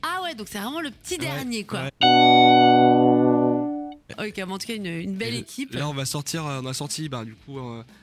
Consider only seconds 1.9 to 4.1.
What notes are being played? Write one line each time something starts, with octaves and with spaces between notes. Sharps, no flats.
B2 D4 F#5